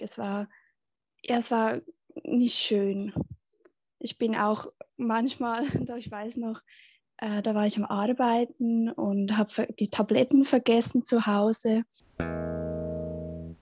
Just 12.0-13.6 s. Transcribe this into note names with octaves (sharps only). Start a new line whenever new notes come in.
E2 A3 A#4 D#5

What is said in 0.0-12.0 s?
Es war, ja, es war nicht schön. Ich bin auch manchmal, ich weiß noch, äh, da war ich am Arbeiten und habe die Tabletten vergessen zu Hause